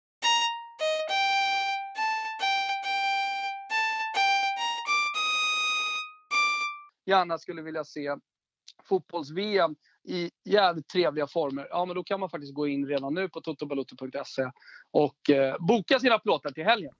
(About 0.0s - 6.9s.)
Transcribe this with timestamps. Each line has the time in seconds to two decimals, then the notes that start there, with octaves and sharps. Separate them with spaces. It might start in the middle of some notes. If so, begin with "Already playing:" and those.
0.22 A#5
0.79 D#5
1.09 G5
1.96 A5
2.40 G5
2.84 G5
3.71 A5
4.14 G5
4.58 A#5
4.87 D6
5.15 D#6
6.32 D6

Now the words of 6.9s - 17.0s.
gärna skulle vilja se fotbolls-VM i jävligt trevliga former, ja men då kan man faktiskt gå in redan nu på totobalotto.se och eh, boka sina plåtar till helgen.